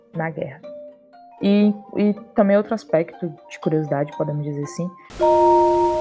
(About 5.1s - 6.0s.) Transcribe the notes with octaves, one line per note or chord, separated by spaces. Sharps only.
F4 D#5 A#5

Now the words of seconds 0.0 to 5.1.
na guerra. E, e também outro aspecto de curiosidade, podemos dizer assim,